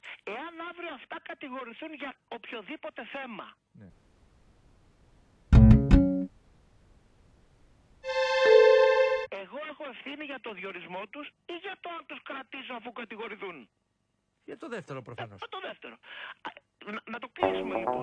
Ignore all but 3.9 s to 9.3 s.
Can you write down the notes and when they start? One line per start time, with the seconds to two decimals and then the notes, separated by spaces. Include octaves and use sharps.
5.53 B1 A2
5.71 C#3
5.91 F#3 C#4
8.02 C5 A5
8.46 A4 B4